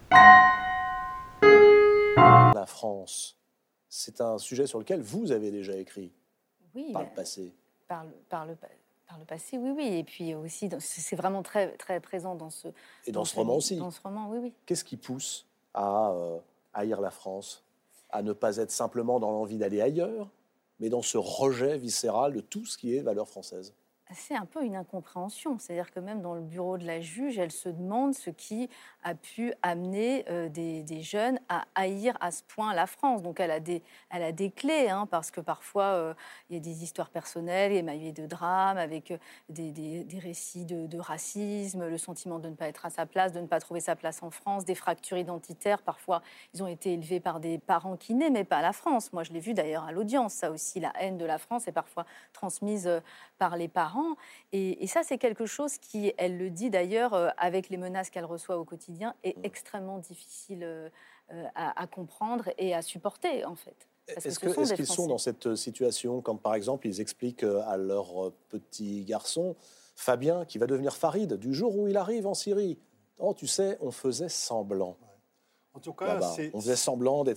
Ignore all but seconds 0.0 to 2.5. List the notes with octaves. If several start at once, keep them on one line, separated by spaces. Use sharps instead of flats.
F#5 C6 A#6
G#4
B1 F#4 F5 C6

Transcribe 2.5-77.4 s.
la France. C'est un sujet sur lequel vous avez déjà écrit oui, par le passé. Par le, par le, par le passé, oui, oui. Et puis aussi, c'est vraiment très, très présent dans ce... Et dans, ce roman aussi. Dans ce roman, oui, oui. Qu'est-ce qui pousse à euh, haïr la France? À ne pas être simplement dans l'envie d'aller ailleurs, mais dans ce rejet viscéral de tout ce qui est valeur française c'est un peu une incompréhension. C'est-à-dire que même dans le bureau de la juge, elle se demande ce qui a pu amener euh, des, jeunes à haïr à ce point la France. Donc elle a des, elle a des clés, hein, parce que parfois euh, il y a des histoires personnelles émaillées de drames, avec euh, des, des, récits de, de, racisme, le sentiment de ne pas être à sa place, de ne pas trouver sa place en France, des fractures identitaires. Parfois, ils ont été élevés par des parents qui n'aimaient pas la France. Moi, je l'ai vu d'ailleurs à l'audience. Ça aussi, la haine de la France est parfois transmise par les parents et, ça, c'est quelque chose qui, elle le dit d'ailleurs, euh, avec les menaces qu'elle reçoit au quotidien, est mmh. extrêmement difficile euh, euh, à, comprendre et à supporter, en fait. Est-ce qu'ils sont dans cette situation quand, par exemple, ils expliquent à leur petit garçon, Fabien, qui va devenir Farid, du jour où il arrive en Syrie Oh, tu sais, on faisait semblant. En tout cas, on faisait semblant d'être